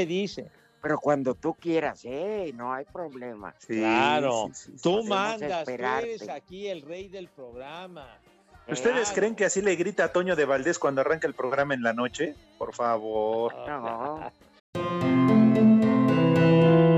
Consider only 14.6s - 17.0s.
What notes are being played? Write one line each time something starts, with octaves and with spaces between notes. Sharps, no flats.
F3
C3
A3
A3
C3
E3
E3
F4